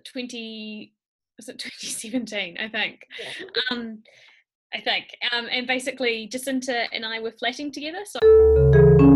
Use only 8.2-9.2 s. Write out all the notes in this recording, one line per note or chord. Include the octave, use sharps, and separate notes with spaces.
D2 A4
D2
C#3
E3 G#4
C#4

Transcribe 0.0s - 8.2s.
20 was it 2017 i think yeah. um i think um and basically jacinta and i were flatting together so